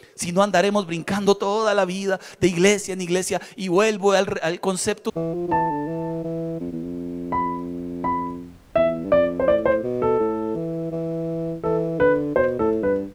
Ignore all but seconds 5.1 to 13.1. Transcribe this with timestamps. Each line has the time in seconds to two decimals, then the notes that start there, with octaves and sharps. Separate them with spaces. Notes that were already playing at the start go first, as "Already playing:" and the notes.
5.16 E3
5.34 F3
5.48 F3
5.51 E3 A5
5.70 D3
5.88 E3
6.24 E3
6.60 F2
6.72 E2
6.83 F2
7.32 B5
8.04 B5
8.76 E2 E5
9.04 G2
9.11 F2 D5
9.40 C5
9.47 A2 D5
9.66 C5
9.83 B2
10.02 A4
10.20 A2
10.55 E3
10.92 E3
11.64 E3 A4
11.99 D3 B4
12.35 B2 C5
12.59 A2 A4
12.83 G2 B4